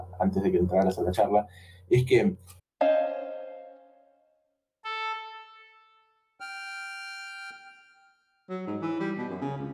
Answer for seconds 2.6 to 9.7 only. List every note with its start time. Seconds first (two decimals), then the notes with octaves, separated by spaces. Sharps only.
2.81 C#4 C5 C#5 D#5 F5
4.84 A4
6.40 G5 F6
8.49 F#3
8.67 G#2
8.82 E3
9.00 G3
9.17 B2
9.29 F#2
9.42 C#3
9.58 C#2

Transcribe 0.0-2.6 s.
antes de que entraras a la charla es que